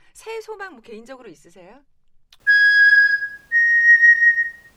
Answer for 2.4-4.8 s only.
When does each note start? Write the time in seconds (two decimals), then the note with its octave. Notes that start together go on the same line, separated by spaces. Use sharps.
2.47 G#6
3.52 A#6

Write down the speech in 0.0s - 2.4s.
새해 소망 뭐 개인적으로 있으세요?